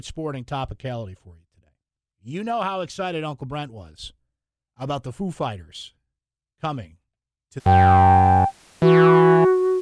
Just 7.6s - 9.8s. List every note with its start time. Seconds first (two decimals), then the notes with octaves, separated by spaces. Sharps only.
7.66 F#2 G5
8.82 E3 F#4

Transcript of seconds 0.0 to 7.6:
sporting topicality for you today, you know how excited Uncle Brent was about the Foo Fighters coming to